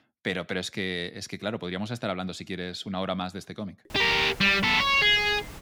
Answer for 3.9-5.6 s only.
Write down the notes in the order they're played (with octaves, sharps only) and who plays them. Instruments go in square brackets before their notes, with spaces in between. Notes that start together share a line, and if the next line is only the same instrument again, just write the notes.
[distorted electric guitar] G4 A#4
G3
B3 A4
C#5
G#4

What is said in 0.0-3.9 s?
Pero, pero es, que, es que, claro, podríamos estar hablando, si quieres, una hora más de este cómic.